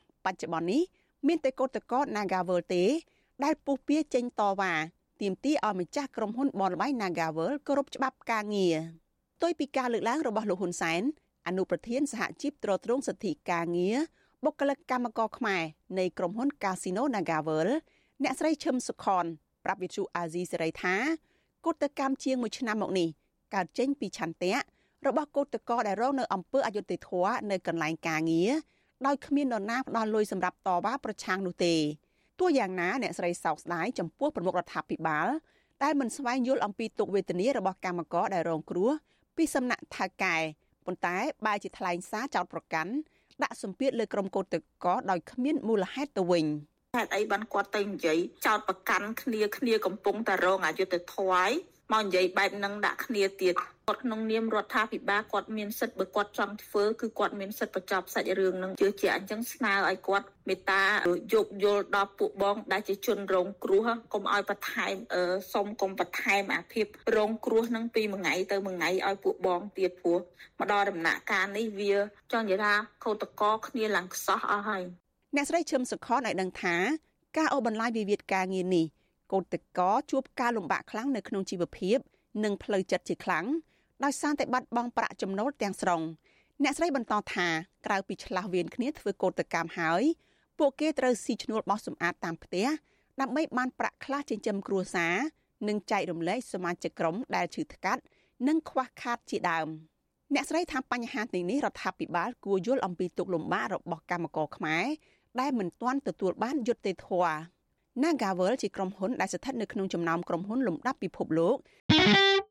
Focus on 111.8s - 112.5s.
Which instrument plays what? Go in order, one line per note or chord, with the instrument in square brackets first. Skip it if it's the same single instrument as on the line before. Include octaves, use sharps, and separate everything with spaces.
[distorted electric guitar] D#4
F#4
G#3
G4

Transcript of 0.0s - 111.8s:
បច្ចុប្បន្ននេះ មានតែកោតក្រ Nagavel ទេ ដែលពុះពៀចេញតវ៉ា ទាមទារឲ្យម្ចាស់ក្រុមហ៊ុនបនលបៃ Nagavel គោរពច្បាប់ការងារ ផ្ទុយពីការលើកឡើងរបស់លោកហ៊ុនសែនអនុប្រធានសហជីពត្រួតត្រងសិទ្ធិការងារបុគ្គលិកកម្មករខ្មែរ នៃក្រុមហ៊ុន Casino Nagavel អ្នកស្រីឈឹមសុខនប្រាប់វិទ្យុអាស៊ីសេរីថា កុតកម្មជាង1ឆ្នាំមកនេះ កើតចេញពីឆន្ទៈរបស់កោតក្រដែលរងនៅអំពើអយុត្តិធម៌នៅកន្លែងការងារដោយគ្មាននរណាផ្ដល់លុយសម្រាប់តវ៉ាប្រឆាំងនោះទេទោះយ៉ាងណាអ្នកស្រីសោកស្ដាយចំពោះប្រមុខរដ្ឋាភិបាលដែលមិនស្វែងយល់អំពីទុកវេទនារបស់កម្មករដែលរងគ្រោះពីសំណាក់ថៅកែប៉ុន្តែបែរជាថ្លែងសារចោតប្រកាន់ដាក់សម្ពាធលើក្រុមកោតក្រដោយគ្មានមូលហេតុទៅវិញហេតុអីបានគាត់ទៅនិយាយចោតប្រកាន់គ្នាគ្នាកំពុងតែរងអយុត្តិធម៌មកនិយាយបែបហ្នឹងដាក់គ្នាទៀតគាត់ក្នុងនាមរដ្ឋាភិបាលគាត់មានសិទ្ធិបើគាត់ចង់ធ្វើគឺគាត់មានសិទ្ធិបញ្ចប់សាច់រឿងហ្នឹងជឿជាក់អញ្ចឹងស្នើឲ្យគាត់មេត្តាយោគយល់ដល់ពួកបង ដែលជាជនរងគ្រោះកុំឲ្យបន្ថែមសុំកុំបន្ថែមអាភិបរងគ្រោះហ្នឹងពីមួយថ្ងៃទៅមួយថ្ងៃឲ្យពួកបងទៀតព្រោះមកដល់ដំណាក់កាលនេះវាចង់និយាយថាខូតកគ្នាឡើងខ្សោះអស់ហើយអ្នកស្រីឈឹមសុខនឲ្យដឹងថាការអូបន្លាយវិវាទការងារនេះកូនតកជួបការលំបាកខ្លាំងនៅក្នុងជីវភាពនិងផ្លូវចិត្តជាខ្លាំងដោយសារតែបាត់បង់ប្រាក់ចំណូលទាំងស្រុងអ្នកស្រីបន្តថាក្រៅពីឆ្លាស់វៀនគ្នាធ្វើកោតកម្មហើយពួកគេត្រូវស៊ីឈ្នួលបោះសម្អាតតាមផ្ទះដើម្បីបានប្រាក់ខ្លះចិញ្ចឹមគ្រួសារនិងចែករំលែកសមាជិកក្រុមដែលឈឺថ្កាត់និងខ្វះខាតជាដើមអ្នកស្រីថាបញ្ហាទាំងនេះរដ្ឋាភិបាលគួរយល់អំពីទុកលំបាករបស់កម្មករខ្មែរដែលមិនទាន់ទទួលបានយុត្តិធម៌ Nagavel ជាក្រុមហ៊ុនដែលស្ថិតនៅក្នុងចំណោមក្រុមហ៊ុនលំដាប់ពិភពលោក